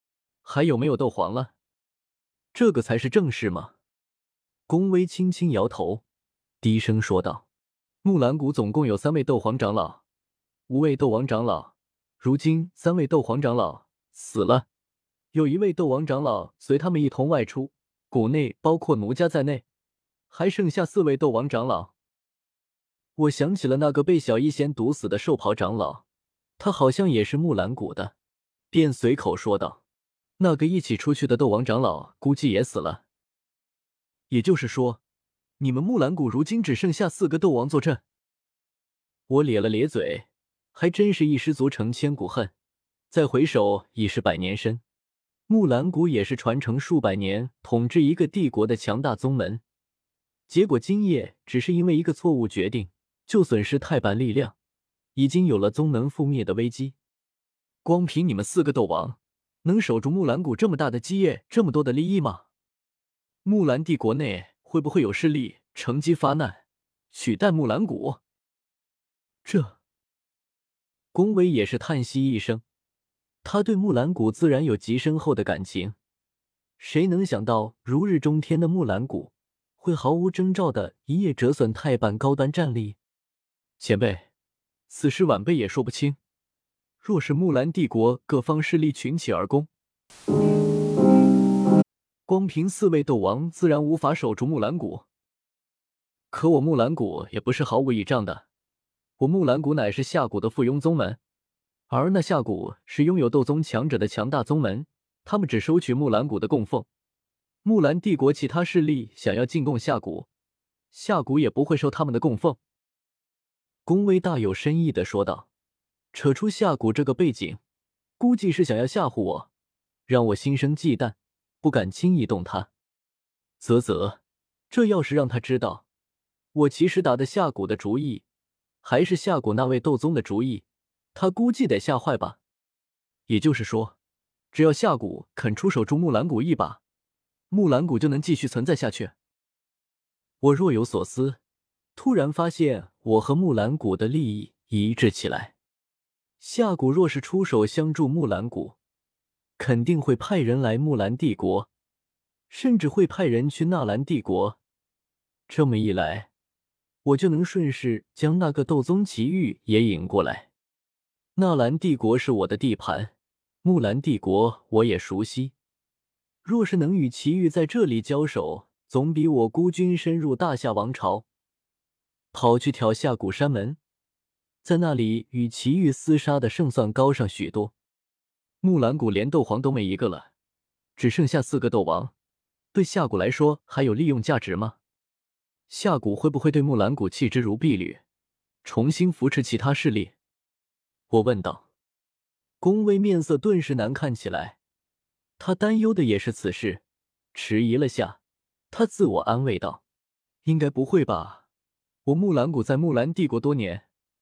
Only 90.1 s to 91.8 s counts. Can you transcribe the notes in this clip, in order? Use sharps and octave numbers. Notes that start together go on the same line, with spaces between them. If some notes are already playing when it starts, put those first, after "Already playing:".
D#2 D3 G#3
C3 G3 C4 D#4
D#3 G3 C4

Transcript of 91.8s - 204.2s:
光凭四位斗王自然无法守住木兰谷。可我木兰谷也不是毫无倚仗的，我木兰谷乃是下谷的附庸宗门。而那下谷是拥有斗宗强者的强大宗门，他们只收取木兰谷的供奉。木兰帝国其他势力想要进贡下谷，下谷也不会收他们的供奉。宫威大有深意的说道：“扯出下谷这个背景，估计是想要吓唬我，让我心生忌惮，不敢轻易动他。啧啧，这要是让他知道，我其实打的下谷的主意，还是下谷那位斗宗的主意。”他估计得吓坏吧，也就是说，只要夏谷肯出手助木兰谷一把，木兰谷就能继续存在下去。我若有所思，突然发现我和木兰谷的利益一致起来。夏谷若是出手相助木兰谷，肯定会派人来木兰帝国，甚至会派人去纳兰帝国。这么一来，我就能顺势将那个斗宗奇遇也引过来。纳兰帝国是我的地盘，木兰帝国我也熟悉。若是能与祁煜在这里交手，总比我孤军深入大夏王朝，跑去挑下古山门，在那里与祁煜厮杀的胜算高上许多。木兰谷连斗皇都没一个了，只剩下四个斗王，对夏谷来说还有利用价值吗？夏谷会不会对木兰谷弃之如敝履，重新扶持其他势力？我问道。宫威面色顿时难看起来，他担忧的也是此事，迟疑了下，他自我安慰道：“应该不会吧？我木兰谷在木兰帝国多年，